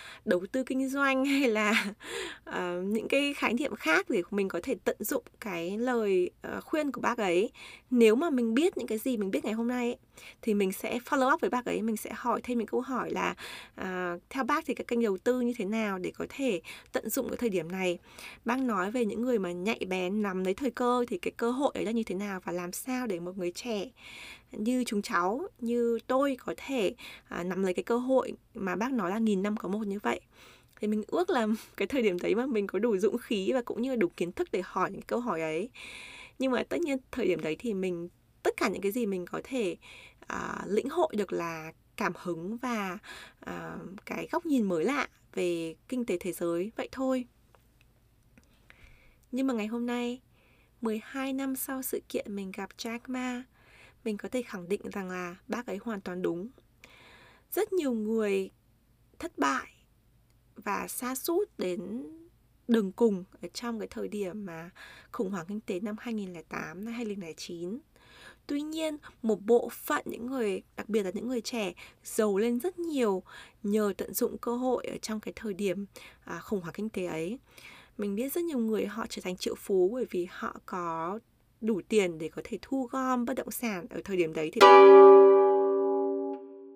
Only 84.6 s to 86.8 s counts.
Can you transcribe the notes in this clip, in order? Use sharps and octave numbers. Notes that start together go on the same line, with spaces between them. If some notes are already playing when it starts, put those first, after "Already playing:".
C#4 G4 B4 D5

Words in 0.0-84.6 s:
đầu tư kinh doanh hay là uh, những cái khái niệm khác để mình có thể tận dụng cái lời uh, khuyên của bác ấy. Nếu mà mình biết những cái gì mình biết ngày hôm nay ấy, thì mình sẽ follow up với bác ấy mình sẽ hỏi thêm những câu hỏi là uh, theo bác thì cái kênh đầu tư như thế nào để có thể tận dụng cái thời điểm này? Bác nói về những người mà nhạy bén nắm lấy thời cơ thì cái cơ hội ấy là như thế nào và làm sao để một người trẻ như chúng cháu như tôi có thể uh, nắm lấy cái cơ hội mà bác nói là nghìn năm có một như vậy. Thì mình ước là cái thời điểm đấy mà mình có đủ dũng khí và cũng như đủ kiến thức để hỏi những câu hỏi ấy. Nhưng mà tất nhiên thời điểm đấy thì mình tất cả những cái gì mình có thể uh, lĩnh hội được là cảm hứng và uh, cái góc nhìn mới lạ về kinh tế thế giới. Vậy thôi. Nhưng mà ngày hôm nay 12 năm sau sự kiện mình gặp Jack Ma mình có thể khẳng định rằng là bác ấy hoàn toàn đúng. Rất nhiều người thất bại và xa sút đến đường cùng ở trong cái thời điểm mà khủng hoảng kinh tế năm 2008 năm 2009. Tuy nhiên, một bộ phận những người, đặc biệt là những người trẻ, giàu lên rất nhiều nhờ tận dụng cơ hội ở trong cái thời điểm à, khủng hoảng kinh tế ấy. Mình biết rất nhiều người họ trở thành triệu phú bởi vì họ có đủ tiền để có thể thu gom bất động sản ở thời điểm đấy thì